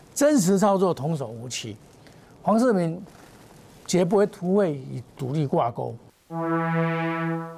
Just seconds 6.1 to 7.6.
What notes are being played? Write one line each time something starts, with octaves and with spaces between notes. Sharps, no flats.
E3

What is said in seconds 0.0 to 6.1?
真实操作，童叟无欺。黄世明绝不会突围与独立挂钩，